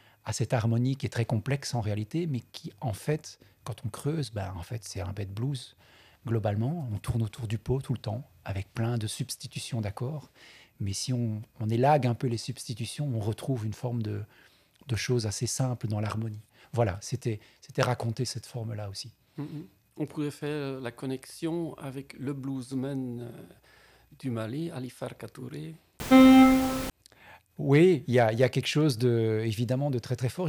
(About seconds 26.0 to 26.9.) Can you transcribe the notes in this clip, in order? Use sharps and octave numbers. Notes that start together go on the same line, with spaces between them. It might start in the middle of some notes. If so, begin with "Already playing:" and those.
C4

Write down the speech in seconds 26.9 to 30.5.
Oui, il y a, quelque chose de, évidemment de très très fort.